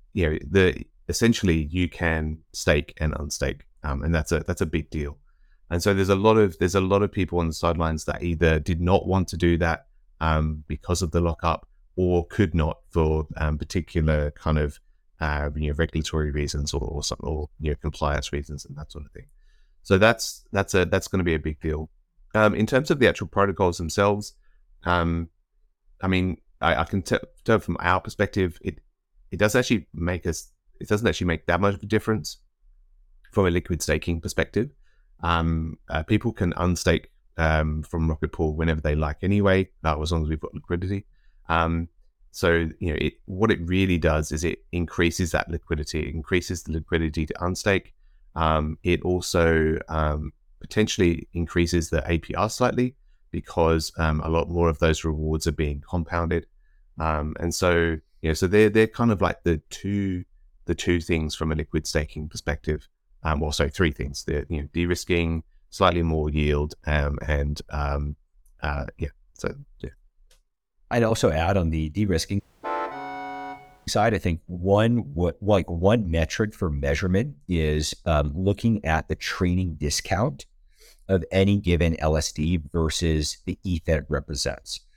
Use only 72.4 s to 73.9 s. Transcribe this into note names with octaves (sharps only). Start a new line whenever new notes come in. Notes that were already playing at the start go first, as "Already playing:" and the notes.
C4 D4 E4 F4 A4 B4
C#3 F#5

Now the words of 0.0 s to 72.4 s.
you know the essentially you can stake and unstake, um, and that's a that's a big deal. And so there's a lot of there's a lot of people on the sidelines that either did not want to do that um, because of the lockup, or could not for um, particular kind of uh, you know regulatory reasons or or, some, or you know compliance reasons and that sort of thing. So that's that's a that's going to be a big deal. Um, in terms of the actual protocols themselves, um, I mean, I, I can t- tell from our perspective, it it does actually make us. It doesn't actually make that much of a difference from a liquid staking perspective. Um, uh, people can unstake um, from Rocket Pool whenever they like anyway, uh, as long as we've got liquidity. Um, so you know, it, what it really does is it increases that liquidity. It increases the liquidity to unstake. Um, it also um, potentially increases the APR slightly because um, a lot more of those rewards are being compounded. Um, and so know, so they're they're kind of like the two the two things from a liquid staking perspective. Um, well, sorry, three things. They're you know de-risking, slightly more yield, um, and um, uh, yeah. So yeah. I'd also add on the de-risking